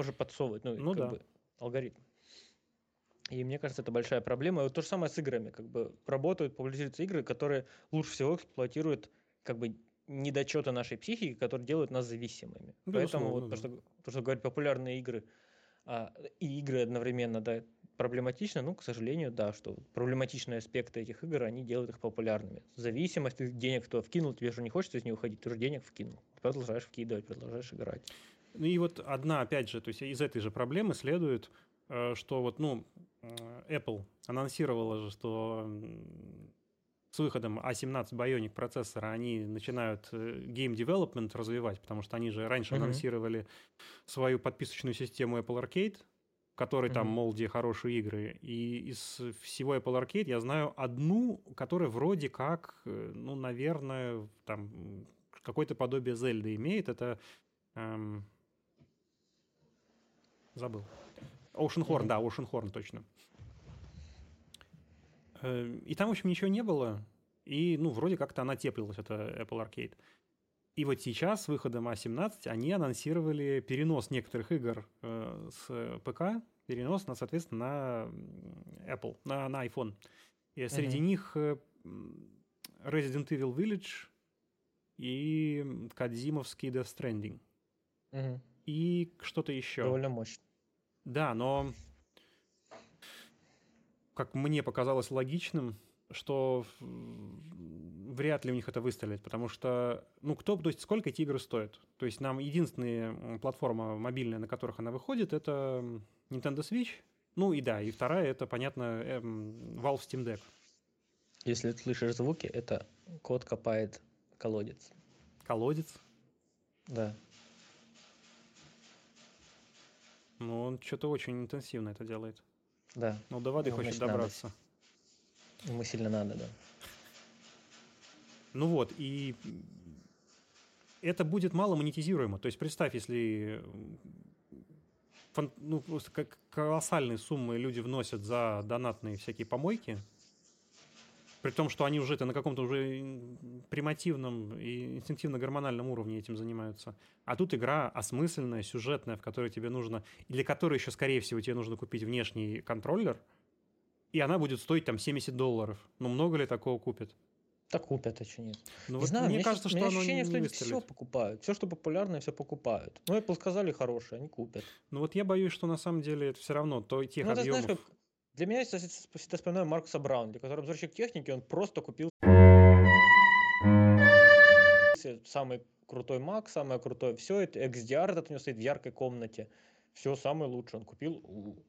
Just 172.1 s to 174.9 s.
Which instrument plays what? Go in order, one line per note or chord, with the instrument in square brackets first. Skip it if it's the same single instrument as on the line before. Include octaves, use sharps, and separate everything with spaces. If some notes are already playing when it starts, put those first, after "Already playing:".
[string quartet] F#2
B5
G#2
D5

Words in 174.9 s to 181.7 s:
себе самый крутой Mac, самое крутое все, это XDR этот у него стоит в яркой комнате все самое лучшее. Он купил,